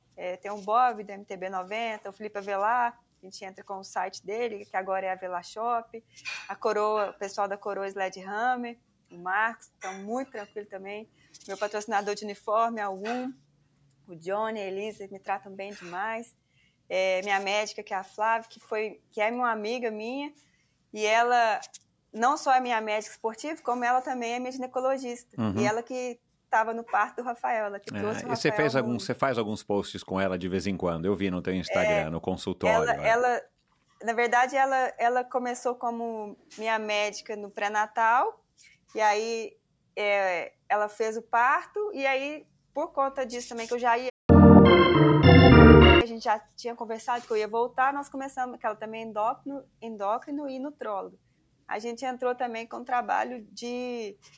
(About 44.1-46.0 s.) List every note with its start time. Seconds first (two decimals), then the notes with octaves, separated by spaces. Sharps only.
44.29 F2 D#3 G3 A#3 D4
44.65 F4 C5 C6
44.95 D3 D#4 E4
45.23 F#2 B2 E3 C4 F5 A6
45.51 D#2 D3 A#3 D#4 G4 A#4
45.81 D#4 F4 C#5 F5 A#5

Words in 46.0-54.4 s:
a gente já tinha conversado que eu ia voltar, nós começamos, que ela também é endócrino, endócrino e nutrólogo. A gente entrou também com trabalho de